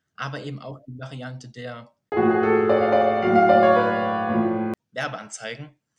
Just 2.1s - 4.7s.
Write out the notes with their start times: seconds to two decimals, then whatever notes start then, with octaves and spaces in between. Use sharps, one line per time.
2.12 G#4
2.16 A2 F3 F#4
2.30 G#4
2.43 A4
2.69 D5
2.81 F5
2.92 D5
3.22 A2 F#3 F5
3.35 F5
3.49 D5
3.63 C#5
3.76 B4
4.29 A2 F3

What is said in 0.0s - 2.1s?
aber eben auch die Variante der